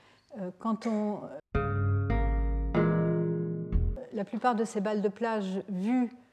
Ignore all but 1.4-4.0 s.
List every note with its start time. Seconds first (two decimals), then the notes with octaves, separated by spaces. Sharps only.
1.55 G2 C#3
2.10 G#1 F3 A#3
2.74 A#2 E3 G#3
3.72 E1 B3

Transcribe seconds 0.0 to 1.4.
Euh, quand on,